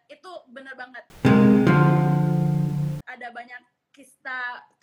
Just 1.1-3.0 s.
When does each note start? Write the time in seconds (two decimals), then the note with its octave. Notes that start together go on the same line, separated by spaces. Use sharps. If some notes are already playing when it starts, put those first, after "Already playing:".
1.25 C3 G#3 A#3
1.67 D3 F3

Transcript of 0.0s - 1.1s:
itu benar banget